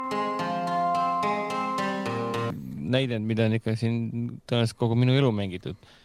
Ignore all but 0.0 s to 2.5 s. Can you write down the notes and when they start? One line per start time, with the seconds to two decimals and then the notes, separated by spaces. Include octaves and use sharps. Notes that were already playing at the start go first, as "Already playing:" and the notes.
Already playing: C4
0.11 G#3
0.39 F3
0.67 F4
0.94 C4
1.23 G#3
1.50 C4
1.78 G3
2.06 A#2
2.34 A#2